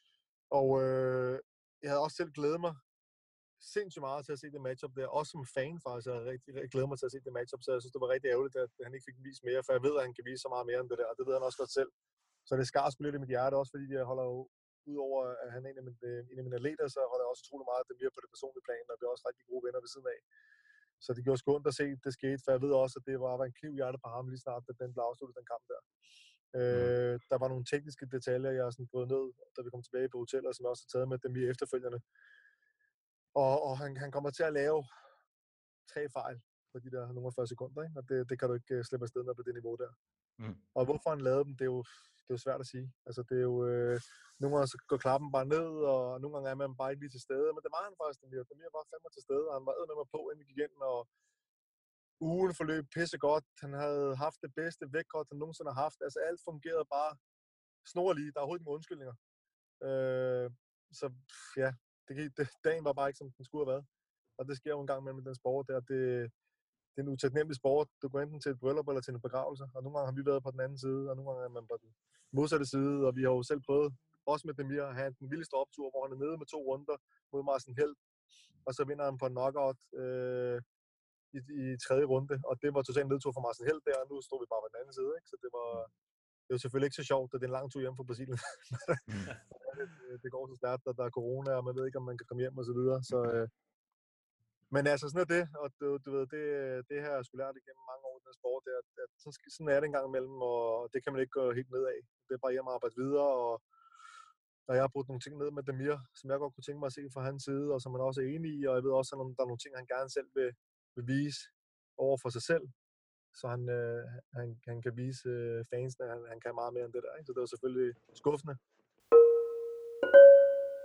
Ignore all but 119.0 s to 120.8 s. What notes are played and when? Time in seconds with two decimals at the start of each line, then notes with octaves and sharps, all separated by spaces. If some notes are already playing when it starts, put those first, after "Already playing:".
119.12 A#4
120.03 C5
120.14 C#5